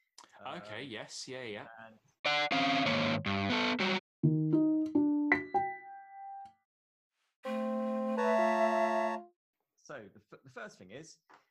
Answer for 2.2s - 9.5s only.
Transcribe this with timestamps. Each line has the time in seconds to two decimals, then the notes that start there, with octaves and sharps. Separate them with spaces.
2.26 D5 F#5
2.52 C4 C#4 F5
2.85 G#2 D#3 A#3 C#5
3.26 G2
3.50 B3 A4
3.80 F#3 G3 F#4
4.23 D#3
4.53 D#4
4.95 D4
5.32 B6
5.54 G5
7.45 A3 C4
8.18 B4 C#5 E5 A5 A#5
8.39 F4